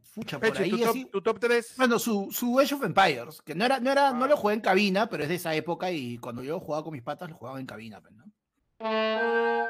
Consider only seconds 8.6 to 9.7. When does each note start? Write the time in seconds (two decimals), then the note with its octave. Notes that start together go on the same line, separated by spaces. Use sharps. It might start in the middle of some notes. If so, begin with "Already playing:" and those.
8.82 A3
9.16 A#3 G#5 G6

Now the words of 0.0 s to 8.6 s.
Fucha, por ahí. Tu top, tu top 3. Bueno, su, su Age of Empires, que no era, no era, no lo jugué en cabina, pero es de esa época y cuando yo jugaba con mis patas lo jugaba en cabina, pues, ¿no?